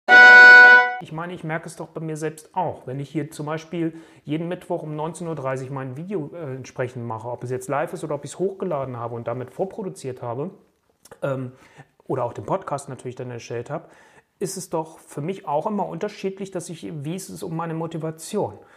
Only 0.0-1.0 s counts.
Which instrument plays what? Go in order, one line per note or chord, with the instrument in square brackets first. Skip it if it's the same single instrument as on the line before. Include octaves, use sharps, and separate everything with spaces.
[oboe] B4 [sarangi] F#5